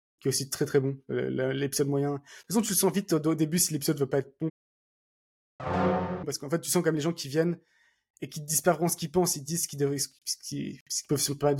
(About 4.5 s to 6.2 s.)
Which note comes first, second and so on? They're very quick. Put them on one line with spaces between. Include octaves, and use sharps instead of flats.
C3 D#3 F#2 F3 F#3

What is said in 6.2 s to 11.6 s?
parce qu'en fait, tu sens comme les gens qui viennent et qui vraiment ce qu'ils pensent, ils disent ce qu'ils, ce qu'ils, peuvent se permettre